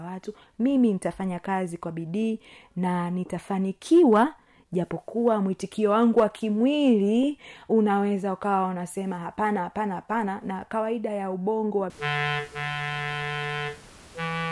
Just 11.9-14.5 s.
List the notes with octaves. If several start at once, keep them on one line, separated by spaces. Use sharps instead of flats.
D3
D3
E3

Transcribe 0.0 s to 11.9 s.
watu mimi nitafanya kazi kwa bidii na nitafanikiwa japokuwa mwitikio wangu wa kimwili unaweza ukawa unasema hapana hapana hapana na kawaida ya ubongo wa